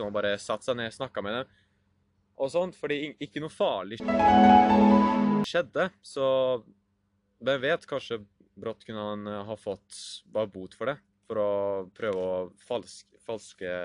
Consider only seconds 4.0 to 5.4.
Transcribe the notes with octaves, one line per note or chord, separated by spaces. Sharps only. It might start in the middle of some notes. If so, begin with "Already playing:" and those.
Already playing: G#3 B3 E4 A4 C#5
E5
G#5
F#5
F#5
G#5
A5
B5
D#3 G#3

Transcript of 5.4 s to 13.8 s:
skjedde. Så hvem vet, kanskje brått kunne han eh, ha fått bare bot for det. For å prøve å falske, falske